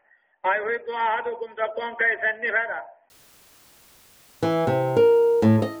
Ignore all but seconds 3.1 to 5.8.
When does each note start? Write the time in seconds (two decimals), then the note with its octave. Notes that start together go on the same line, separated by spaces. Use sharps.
4.43 E3
4.67 C3
4.96 A#4
5.42 A2
5.62 D#5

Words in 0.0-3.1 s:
أيحب أحدكم تقوم كيسن فدا